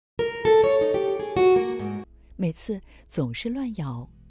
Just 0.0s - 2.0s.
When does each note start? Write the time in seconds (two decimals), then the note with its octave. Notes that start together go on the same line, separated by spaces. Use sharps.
0.19 A#4
0.45 A4
0.64 C#5
0.81 D#4
0.94 G4
1.20 G#4
1.37 F#4
1.56 A#3
1.79 G#2